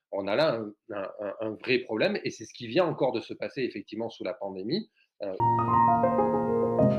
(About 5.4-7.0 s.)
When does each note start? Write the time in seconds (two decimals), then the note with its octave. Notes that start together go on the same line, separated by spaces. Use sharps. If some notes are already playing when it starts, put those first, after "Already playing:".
Already playing: A#2 A#5
5.59 D#6
5.68 C6
5.73 A#5
5.88 F5
6.03 C5
6.18 G#4
6.33 G#4
6.48 A#4
6.63 C5
6.79 C3 G#3 D#5